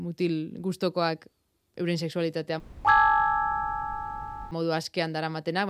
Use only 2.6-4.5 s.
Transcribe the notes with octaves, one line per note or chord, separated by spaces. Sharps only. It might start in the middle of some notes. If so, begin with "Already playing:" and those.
G#5 A5 D6 E6 G#6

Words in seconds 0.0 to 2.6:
mutil gustokoak euren sexualitatea